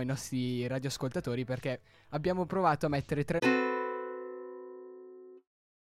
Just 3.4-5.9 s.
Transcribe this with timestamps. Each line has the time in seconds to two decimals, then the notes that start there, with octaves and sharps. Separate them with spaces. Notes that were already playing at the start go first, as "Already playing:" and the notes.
3.42 C4 F#4 A4 B4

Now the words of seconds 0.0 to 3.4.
nostri radioascoltatori perché abbiamo provato a mettere tre